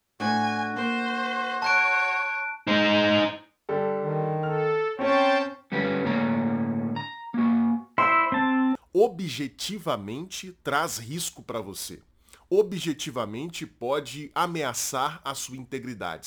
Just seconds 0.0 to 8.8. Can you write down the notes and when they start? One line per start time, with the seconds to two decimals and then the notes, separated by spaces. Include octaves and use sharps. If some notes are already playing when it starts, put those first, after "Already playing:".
0.20 A2 D4 F#4 C5 G#5
0.76 A#3 C5
1.62 C#5 A5 F#6 D7
2.67 D#4 C5
3.69 D3 G3 A4
4.03 D#3
4.43 A4 F6
4.99 C4 C#4 C5 C#5 G5 A5
5.72 D3 G3 C#4 G4 B4
6.04 A2 D3 A#3 C#5 A5 A#5
6.96 A#5
7.34 A#3 F#4
7.98 E4 C5 C6 E6
8.32 C4 A5